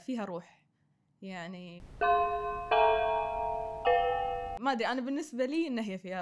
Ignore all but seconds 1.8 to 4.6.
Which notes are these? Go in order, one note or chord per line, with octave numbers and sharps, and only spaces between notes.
G#4 F5 C6
A4 E5 F5 G#5 A#5
B4 F5 G5